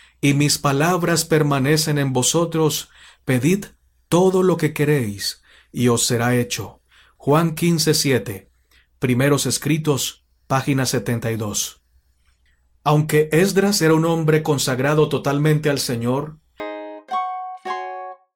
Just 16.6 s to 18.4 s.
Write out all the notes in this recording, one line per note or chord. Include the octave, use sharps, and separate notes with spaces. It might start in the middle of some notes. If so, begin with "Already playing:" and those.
Already playing: D#4 G#4 C5
C5 F#5 C#6
F#4 C#5 G#5 C6